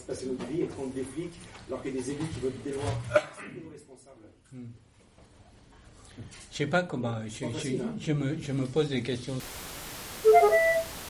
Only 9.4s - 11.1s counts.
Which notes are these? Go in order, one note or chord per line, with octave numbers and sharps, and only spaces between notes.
A4
F5
G#4
E5